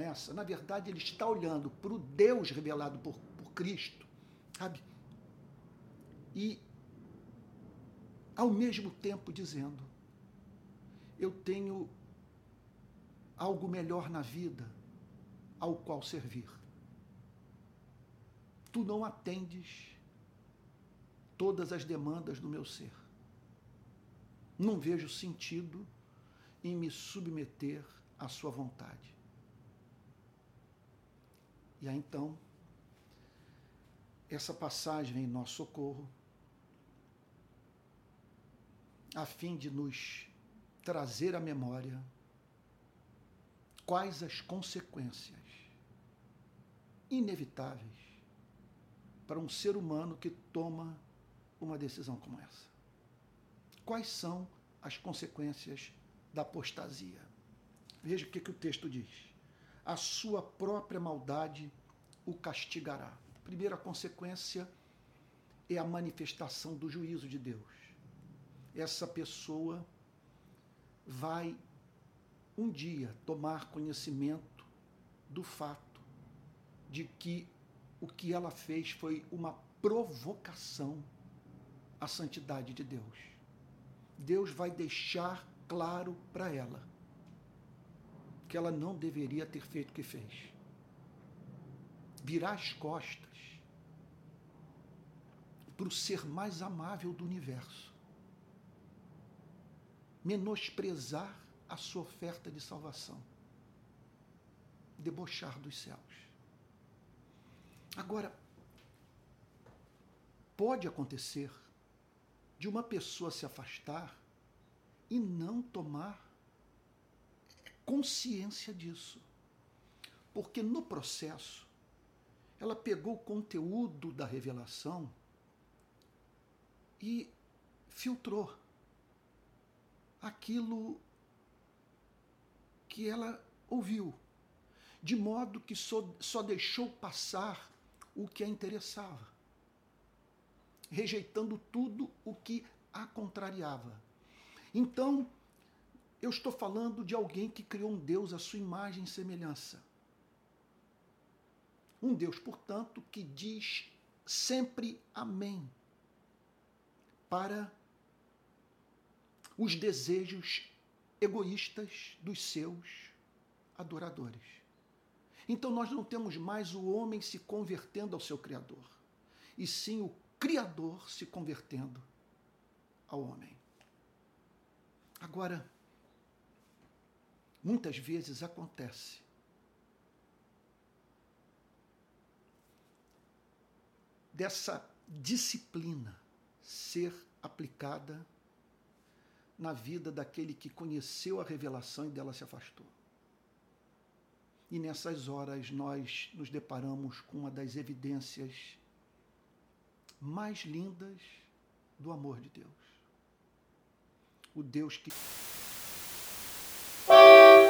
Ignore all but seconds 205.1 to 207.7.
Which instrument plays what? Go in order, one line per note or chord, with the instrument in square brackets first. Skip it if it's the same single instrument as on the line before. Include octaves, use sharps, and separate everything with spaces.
[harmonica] G4 C#5 G5 [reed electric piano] E5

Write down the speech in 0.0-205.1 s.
essa, na verdade ele está olhando para o Deus revelado por, por Cristo, sabe? E ao mesmo tempo dizendo: eu tenho algo melhor na vida ao qual servir. Tu não atendes todas as demandas do meu ser. Não vejo sentido em me submeter à sua vontade. E aí então, essa passagem em nosso socorro, a fim de nos trazer à memória quais as consequências inevitáveis para um ser humano que toma uma decisão como essa. Quais são as consequências da apostasia? Veja o que, que o texto diz. A sua própria maldade o castigará. Primeira consequência é a manifestação do juízo de Deus. Essa pessoa vai um dia tomar conhecimento do fato de que o que ela fez foi uma provocação à santidade de Deus. Deus vai deixar claro para ela que ela não deveria ter feito o que fez. Virar as costas para o ser mais amável do universo menosprezar a sua oferta de salvação, debochar dos céus. Agora, pode acontecer de uma pessoa se afastar e não tomar consciência disso. Porque no processo, ela pegou o conteúdo da revelação e filtrou aquilo que ela ouviu, de modo que só, só deixou passar o que a interessava, rejeitando tudo o que a contrariava. Então, eu estou falando de alguém que criou um Deus à sua imagem e semelhança. Um Deus, portanto, que diz sempre amém para os desejos egoístas dos seus adoradores. Então nós não temos mais o homem se convertendo ao seu Criador, e sim o Criador se convertendo ao homem. Agora, muitas vezes acontece dessa disciplina ser aplicada na vida daquele que conheceu a revelação e dela se afastou. E nessas horas nós nos deparamos com uma das evidências mais lindas do amor de Deus. O Deus que